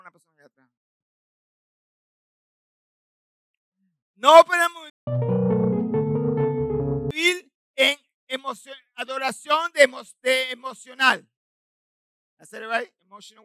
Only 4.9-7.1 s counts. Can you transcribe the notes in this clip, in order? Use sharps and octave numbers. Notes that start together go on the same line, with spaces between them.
B2 D5
A#4
F#3 B4
A3 A4
B3 G#4
D3 A4
B3 A#4
C#3 A4
C#2
G#4
C#3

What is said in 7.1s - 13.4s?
vivir en adoración de, emocional. ¿Hacer right? Emotional